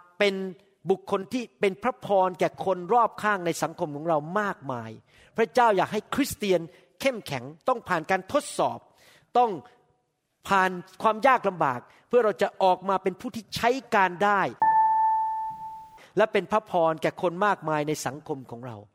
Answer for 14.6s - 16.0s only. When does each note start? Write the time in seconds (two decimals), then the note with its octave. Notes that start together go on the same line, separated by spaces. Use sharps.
14.62 A5